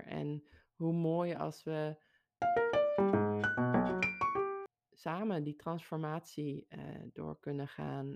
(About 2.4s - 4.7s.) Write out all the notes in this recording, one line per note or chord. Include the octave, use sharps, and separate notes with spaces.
F5
A#4
D5
G3
G#2
F#6
B2
B1
F#3
D7
C#6
G4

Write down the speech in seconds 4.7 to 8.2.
samen die transformatie uh, door kunnen gaan.